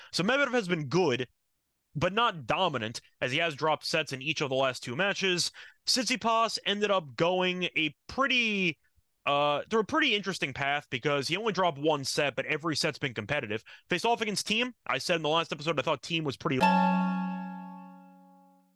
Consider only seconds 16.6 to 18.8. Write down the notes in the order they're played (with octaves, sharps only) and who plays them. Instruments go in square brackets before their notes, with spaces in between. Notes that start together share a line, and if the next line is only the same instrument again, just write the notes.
[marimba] F#3 [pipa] C#4 A5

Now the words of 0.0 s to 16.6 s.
So Medvedev has been good, but not dominant, as he has dropped sets in each of the last two matches. Tsitsipas ended up going a pretty uh, through a pretty interesting path because he only dropped one set, but every set's been competitive. Faced off against Thiem, I said in the last episode I thought Thiem was pretty